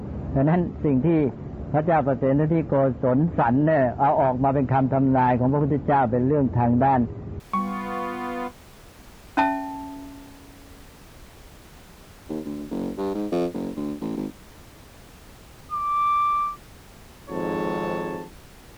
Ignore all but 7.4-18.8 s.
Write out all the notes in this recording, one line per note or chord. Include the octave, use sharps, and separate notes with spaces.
G3 B3 F4 C#6
C#4 E5 A5
D#2
D2
F#1
G2
G#2
F2
F#1
D2
A1
G#1
D6
G#1 F2 G#2 C#5 A5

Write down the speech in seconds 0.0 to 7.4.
ดังนั้นสิ่งที่พระเจ้าประเสริฐที่โกศลสันเนี่ยเอาออกมาเป็นคำทำนายของพระพุทธเจ้าเป็นเรื่องทางด้าน